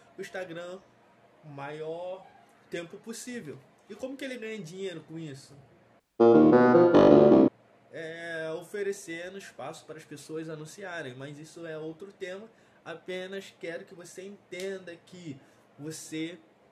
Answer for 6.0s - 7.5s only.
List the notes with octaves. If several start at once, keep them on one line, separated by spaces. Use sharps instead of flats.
A#2
D#2
B2
F3
G1
D2
C2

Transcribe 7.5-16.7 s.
É oferecendo espaço para as pessoas anunciarem, mas isso é outro tema. Apenas quero que você entenda que você